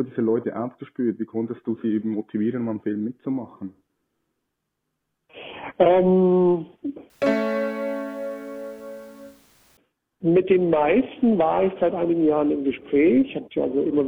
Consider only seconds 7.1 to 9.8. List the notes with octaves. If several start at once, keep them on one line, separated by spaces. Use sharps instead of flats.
A3 C#4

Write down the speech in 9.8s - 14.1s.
mit den meisten war ich seit einigen Jahren im Gespräch. Ich habe sie also immer